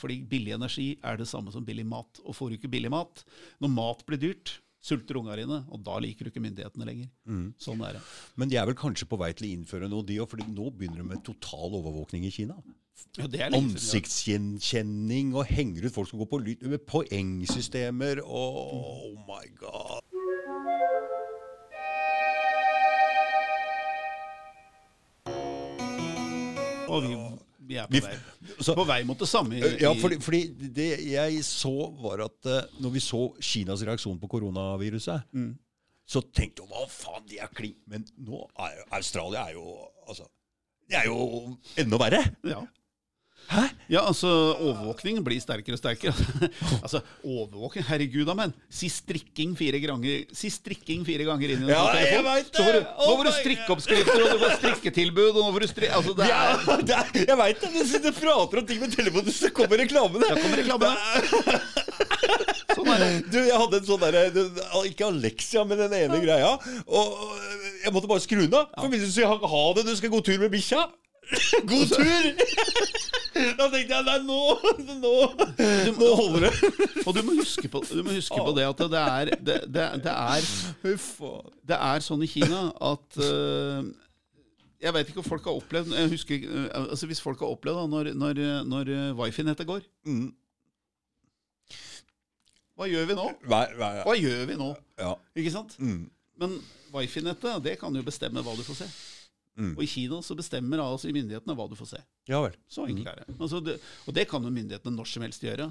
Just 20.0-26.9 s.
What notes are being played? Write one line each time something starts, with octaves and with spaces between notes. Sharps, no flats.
F#4
C#5
C#4
F5
C5
A4
A4
D#5 G5
C#2
B3
E3
B3
C#4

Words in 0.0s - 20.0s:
Fordi billig energi er det samme som billig mat. Og får du ikke billig mat Når mat blir dyrt, sulter unga dine, og da liker du ikke myndighetene lenger. Sånn er det. Men de er vel kanskje på vei til å innføre noe, de òg? For nå begynner de med total overvåkning i Kina. Ja. Ansiktsgjenkjenning og henger ut folk som går på lyd, med poengsystemer og Oh my god.